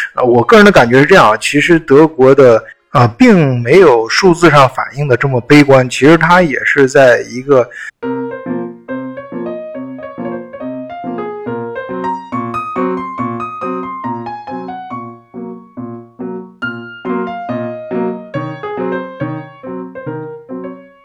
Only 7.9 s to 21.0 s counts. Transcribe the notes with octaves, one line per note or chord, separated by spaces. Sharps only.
C3 A#4
C5
F3 A#3
C3 C5
C#5
F3 A#3
D#5
C3 C#5
D#5
C#5
F3 A#3
C#5
C5
C#5
C3 D#5
F5
F3 A#3
G#4
A#2 A#4
C5
F#3 C4
A#5
A#2 C#6
D#6
F#3 C4 C#6
C6
A#2 C#6
D#6
F#3 C4 D#6
C6
A#2 A#5
G#5
F#3 C4 G#5
F#5
A#2 C#6
F#3 A#3
A#2
F#3 A#3
A#2 F6
F#3 A#3 C6
F5
A#2 D#5
F#3 A#3
D#3 C#5
G#4
F#3 C4
C5
D#3 C#5
F#3 C4
C5
D#3 A#4
F#3 C4
C#5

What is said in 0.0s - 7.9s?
啊。我个人的感觉是这样啊，其实德国的啊，并没有数字上反映的这么悲观，其实它也是在一个。